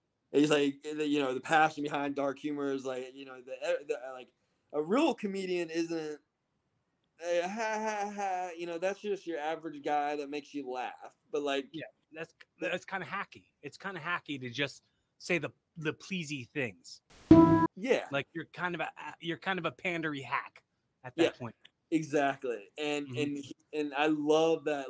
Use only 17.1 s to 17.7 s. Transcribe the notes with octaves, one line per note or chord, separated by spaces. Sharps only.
E4